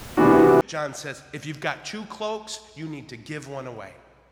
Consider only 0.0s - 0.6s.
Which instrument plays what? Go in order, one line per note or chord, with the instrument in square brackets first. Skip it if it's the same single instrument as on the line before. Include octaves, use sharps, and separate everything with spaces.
[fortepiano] C3 E3 B3 D4 F#4